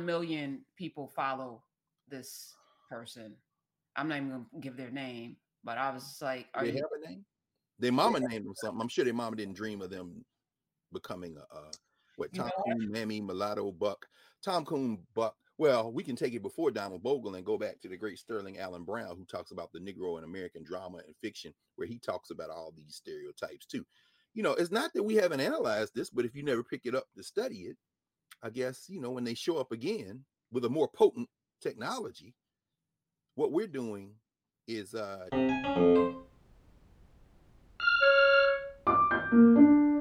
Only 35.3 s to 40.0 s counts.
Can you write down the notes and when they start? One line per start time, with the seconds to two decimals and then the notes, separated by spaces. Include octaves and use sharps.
35.32 C3
35.49 G#5
35.64 C#4
35.76 F2
35.96 C5
37.80 F6
38.01 C#5
38.87 D6
39.11 G6
39.31 A#3
39.56 D4